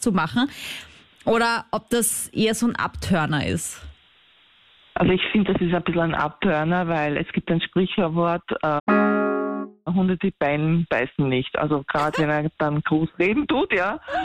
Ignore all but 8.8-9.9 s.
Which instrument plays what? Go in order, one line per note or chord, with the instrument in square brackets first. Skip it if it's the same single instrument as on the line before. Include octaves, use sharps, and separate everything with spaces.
[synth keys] G#3 F#4 G#4 [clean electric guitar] C#4 D#5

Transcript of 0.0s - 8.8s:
zu machen, oder ob das eher so ein Abturner ist. Also ich finde, das ist ein bisschen ein Abturner, weil es gibt ein Sprichwort, äh,